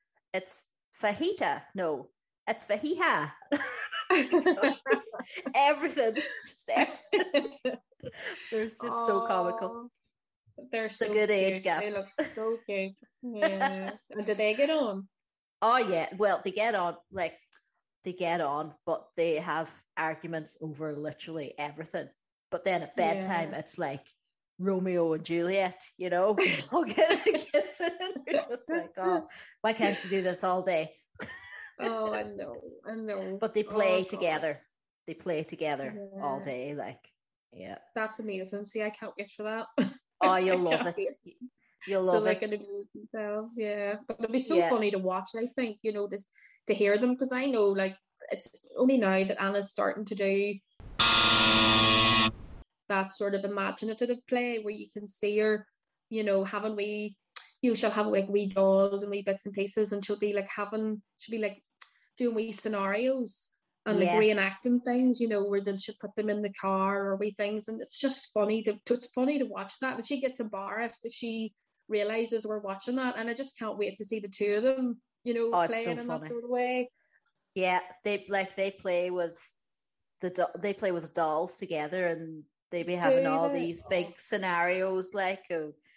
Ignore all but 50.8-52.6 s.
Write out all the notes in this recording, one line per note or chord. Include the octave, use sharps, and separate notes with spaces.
A2 A#3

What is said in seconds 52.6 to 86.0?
that sort of imaginative play where you can see her, you know, having we, you know, she'll have like wee dolls and wee bits and pieces, and she'll be like having, she'll be like doing wee scenarios and like Yes. reenacting things, you know, where then she'll put them in the car or wee things, and it's just funny to it's funny to watch that, and she gets embarrassed if she realizes we're watching that, and I just can't wait to see the two of them, you know, Oh, playing so in funny. that sort of way. Yeah, they like they play with the do- they play with dolls together, and they be having Do all they? these big scenarios, like of